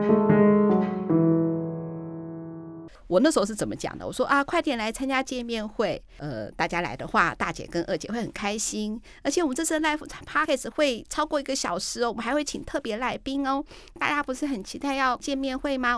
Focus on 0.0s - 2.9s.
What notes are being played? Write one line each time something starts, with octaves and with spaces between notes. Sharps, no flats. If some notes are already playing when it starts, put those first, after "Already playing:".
Already playing: G#3
A3
G#3
F#3
E3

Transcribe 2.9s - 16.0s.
我那时候是怎么讲的？我说啊，快点来参加见面会。呃，大家来的话，大姐跟二姐会很开心。而且我们这次 Live Podcast 会超过一个小时哦，我们还会请特别来宾哦。大家不是很期待要见面会吗？